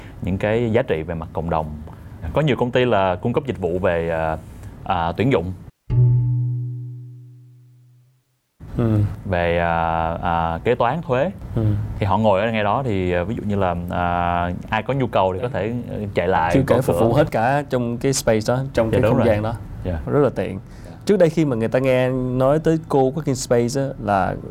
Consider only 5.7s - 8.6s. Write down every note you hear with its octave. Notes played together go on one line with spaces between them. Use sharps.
B2 D4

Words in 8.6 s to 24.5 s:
ừ. về à, à, kế toán thuế ừ. thì họ ngồi ở ngay đó thì à, ví dụ như là à, ai có nhu cầu thì có thể chạy lại chưa kể phục vụ hết cả trong cái space đó trong dạ, cái không rồi. gian đó yeah. Dạ. rất là tiện trước đây khi mà người ta nghe nói tới cô working space á, là